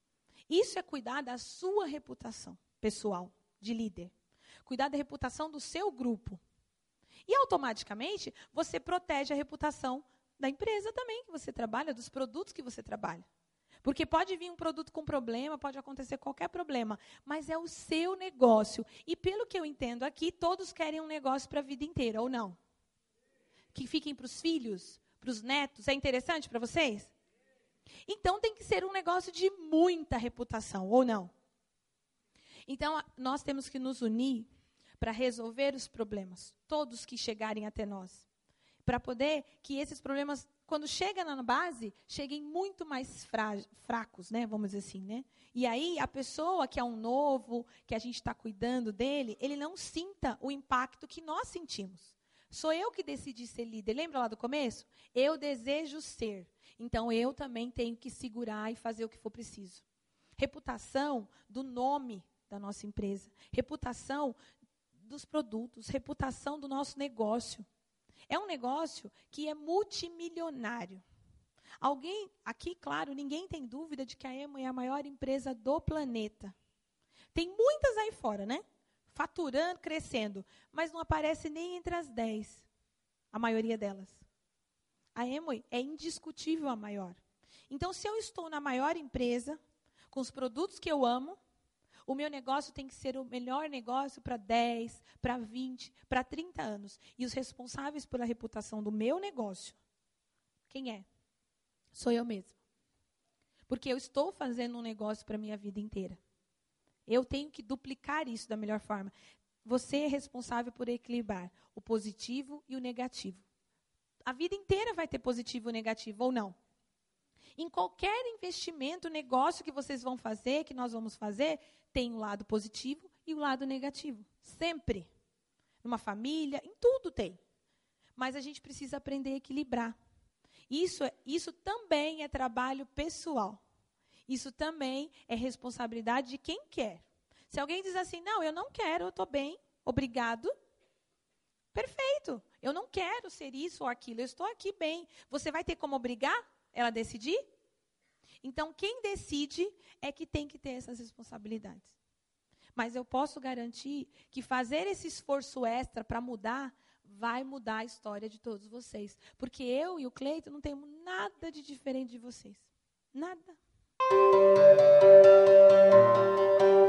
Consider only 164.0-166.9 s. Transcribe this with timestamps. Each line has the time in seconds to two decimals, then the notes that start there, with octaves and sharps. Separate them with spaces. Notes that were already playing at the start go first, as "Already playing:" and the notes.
Already playing: C5
164.11 G3
164.33 G3
164.56 D3
164.79 D3
165.01 G3
165.24 G3
165.47 G3
165.70 G3
165.92 A#2
166.15 G3
166.37 G3
166.60 G3 G5